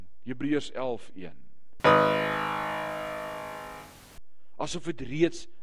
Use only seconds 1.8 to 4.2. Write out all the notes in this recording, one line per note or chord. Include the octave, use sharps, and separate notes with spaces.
G#1 B4 D#6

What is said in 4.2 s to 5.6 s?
asof dit reeds